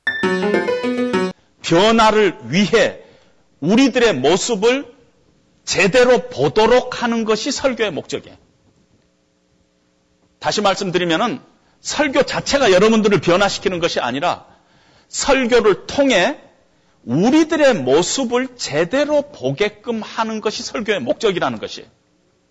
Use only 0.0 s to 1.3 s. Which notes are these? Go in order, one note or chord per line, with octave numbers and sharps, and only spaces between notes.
A6
F#3
G#3
F3
B4
B3
B3
F#3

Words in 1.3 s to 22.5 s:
변화를 위해 우리들의 모습을 제대로 보도록 하는 것이 설교의 목적이에요. 다시 말씀드리면은 설교 자체가 여러분들을 변화시키는 것이 아니라 설교를 통해 우리들의 모습을 제대로 보게끔 하는 것이 설교의 목적이라는 것이에요.